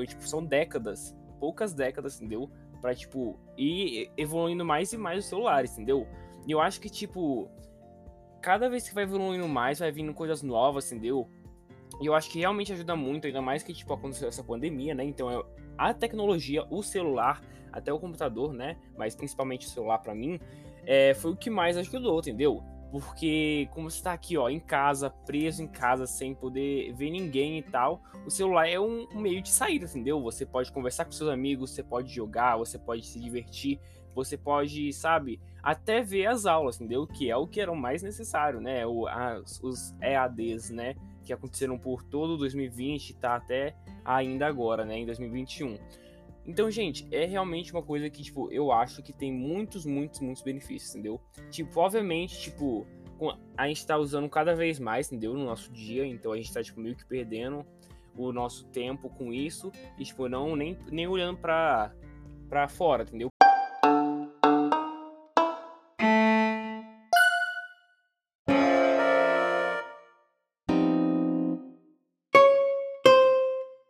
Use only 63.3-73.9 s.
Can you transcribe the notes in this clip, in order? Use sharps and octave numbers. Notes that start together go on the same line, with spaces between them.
G5
D3
D3
D#4
E4
A3
F5 F#6
F2 F3 C#4 C5 E5
A#4 D5
F3 G3 B3 C4 D#4
C#5
C5